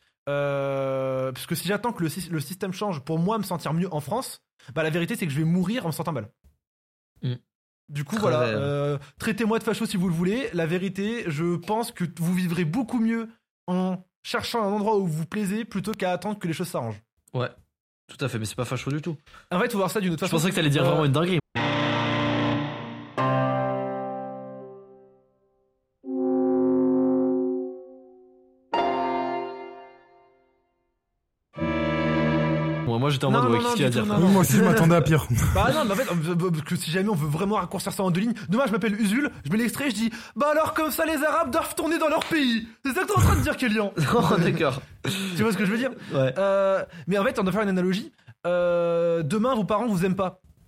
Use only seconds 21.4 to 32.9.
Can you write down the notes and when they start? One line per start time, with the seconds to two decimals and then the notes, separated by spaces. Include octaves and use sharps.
21.56 A#2 D3
23.18 C3 G3
26.06 C4 F#4
28.74 C3 F4 F5 A#5
31.56 D#2 E4 C#5 D5